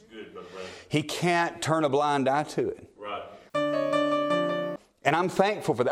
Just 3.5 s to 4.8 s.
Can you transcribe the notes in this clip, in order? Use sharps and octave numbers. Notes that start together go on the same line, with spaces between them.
D3 D5
C#5 D#5
D3 D5
D5
F3 D5
D5